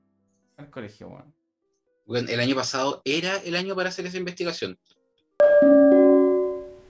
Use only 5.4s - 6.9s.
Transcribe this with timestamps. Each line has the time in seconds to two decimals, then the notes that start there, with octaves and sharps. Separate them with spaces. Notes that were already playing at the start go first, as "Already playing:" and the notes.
Already playing: D5
5.62 C#4
5.92 F#4